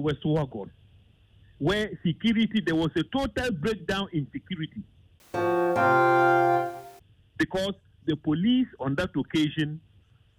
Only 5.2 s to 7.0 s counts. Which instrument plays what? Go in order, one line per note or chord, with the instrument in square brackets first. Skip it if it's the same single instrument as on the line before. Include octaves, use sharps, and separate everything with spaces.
[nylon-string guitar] F3 [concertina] F#4
[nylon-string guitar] C3 [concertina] F4 F5 G5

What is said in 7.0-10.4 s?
because the police on that occasion